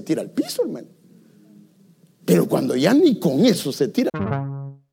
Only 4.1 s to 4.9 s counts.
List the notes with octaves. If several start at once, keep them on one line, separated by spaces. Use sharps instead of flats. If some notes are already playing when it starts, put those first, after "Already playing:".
D#3
G2
A2
C#3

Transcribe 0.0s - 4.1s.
tira al piso, hermano. Pero cuando ya ni con eso se tira